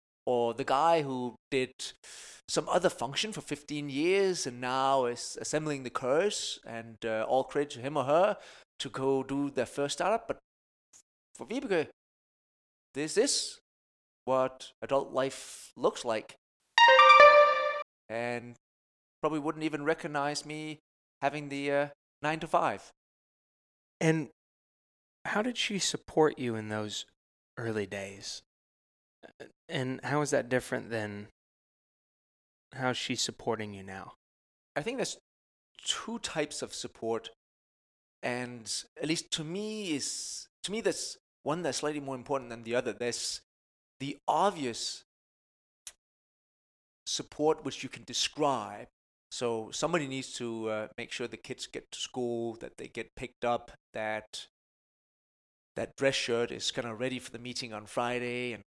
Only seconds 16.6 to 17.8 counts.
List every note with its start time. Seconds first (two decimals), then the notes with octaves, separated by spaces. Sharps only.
16.78 A#5
16.88 C5
16.99 D6
17.09 D6
17.20 D5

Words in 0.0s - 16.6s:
or the guy who did some other function for 15 years and now is assembling the curse and uh, all credit to him or her to go do their first startup. But for Vibeke, this is what adult life looks like